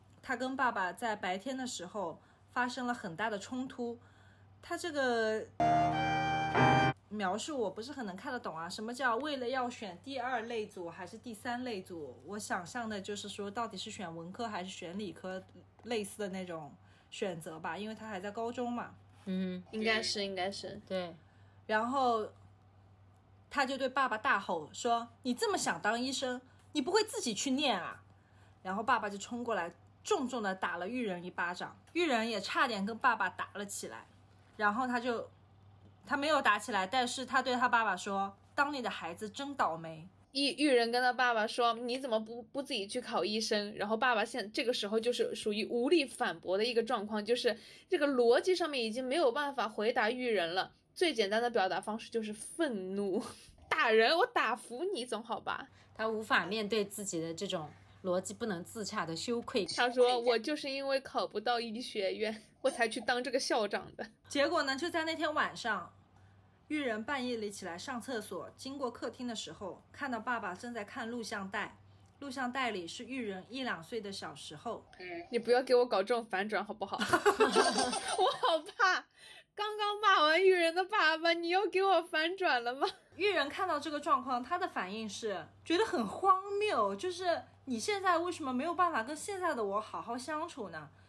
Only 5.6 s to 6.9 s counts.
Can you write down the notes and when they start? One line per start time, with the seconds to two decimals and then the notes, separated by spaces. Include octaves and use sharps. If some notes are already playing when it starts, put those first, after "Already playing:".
Already playing: E1 D#2 D#3 F5
5.95 G5
6.54 F#1 E2 C3 D#3 G5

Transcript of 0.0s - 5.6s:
他跟爸爸在白天的时候发生了很大的冲突。他这个